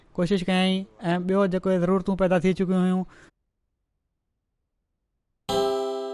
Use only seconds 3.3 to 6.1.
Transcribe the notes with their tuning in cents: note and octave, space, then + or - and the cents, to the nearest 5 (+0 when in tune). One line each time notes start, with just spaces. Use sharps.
C4 +0 E4 +0 G4 +30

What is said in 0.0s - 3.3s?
कोशिश कयाई ऐं ॿियो जेके ज़रूरतूं पैदा थी चुकियूं हुयूं